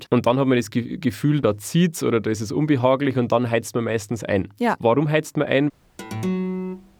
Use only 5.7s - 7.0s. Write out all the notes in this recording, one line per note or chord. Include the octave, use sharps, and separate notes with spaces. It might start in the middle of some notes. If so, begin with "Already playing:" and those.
A2
A2
F#3